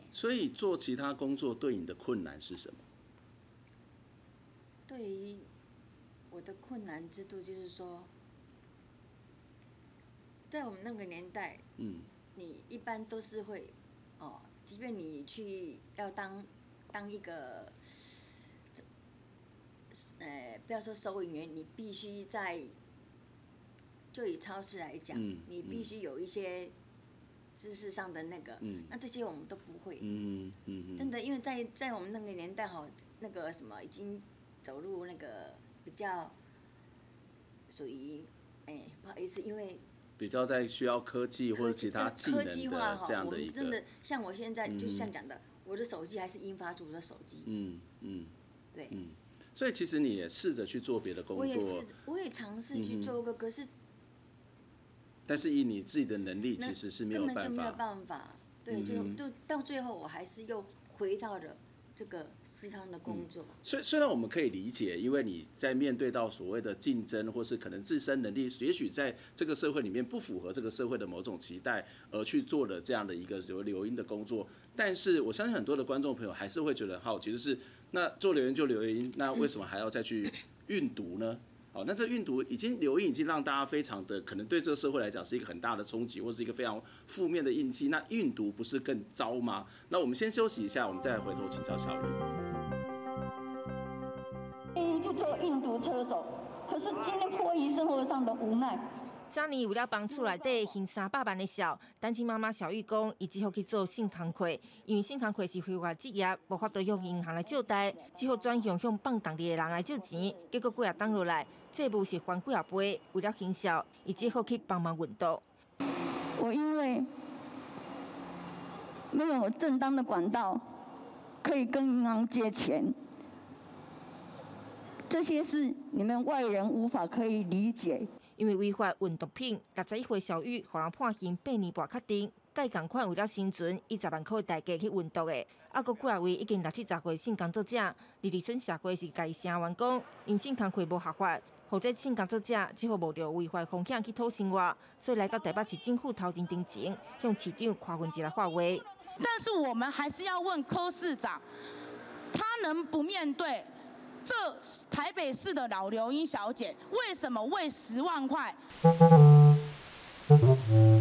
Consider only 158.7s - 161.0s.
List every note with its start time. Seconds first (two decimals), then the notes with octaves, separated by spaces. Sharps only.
158.85 E3
159.01 E3
159.11 E3
159.17 D3
160.30 D3
160.42 A#2
160.47 C3
160.64 A2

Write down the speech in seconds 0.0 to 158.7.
所以做其他工作对你的困难是什么？对于我的困难之度，就是说。在我们那个年代，嗯，你一般都是会，哦，即便你去要当当一个，呃，不要说收银员，你必须在，就以超市来讲，嗯、你必须有一些知识上的那个，嗯、那这些我们都不会，嗯嗯嗯、真的，因为在在我们那个年代哈，那个什么已经走入那个比较属于，哎，不好意思，因为。比较在需要科技或者其他技能的这样的一个，真的像我现在就像讲的，我的手机还是英发族的手机。嗯嗯，对。嗯，所以其实你也试着去做别的工作。我也试，我也尝试去做个，可是。但是以你自己的能力，其实是没有办法。根本就没有办法。对，就就到最后，我还是又回到了这个时常的工作。虽、虽然我们可以理解，因为你在面对到所谓的竞争，或是可能自身能力，也许在这个社会里面不符合这个社会的某种期待，而去做了这样的一个留留音的工作。但是我相信很多的观众朋友还是会觉得好奇，就是那做留音就留音，那为什么还要再去运读呢？好，那这运毒已经留音，已经让大家非常的可能对这个社会来讲是一个很大的冲击，或是一个非常负面的印记。那运毒不是更糟吗？那我们先休息一下，我们再回头请教小玉。愿意去做运毒车手，可是今天迫于生活上的无奈。昨年为了帮厝内底还三百万的小单亲妈妈小玉讲，伊只好去做性工课，因为性工课是非法职业，无法度用银行来借贷，只好转向向放当地的人来借钱。结果几啊当落来，债务是还几啊倍。为了行销，伊只好去帮忙运动。我因为没有正当的管道可以跟银行借钱，这些是你们外人无法可以理解。因为违法运毒品，六十一岁小玉，互人判刑八年半，确定该共款为了生存，以十万块的代价去运毒的。啊，阁几啊位已经六七十岁性工作者，二二村社会是该声援讲，因性工课无合法，或者性工作者只好冒着违法风险去讨生活，所以来到台北市政府头前顶前，向市长夸文一来发话。但是我们还是要问柯市长，他能不面对？这台北市的老刘英小姐为什么为十万块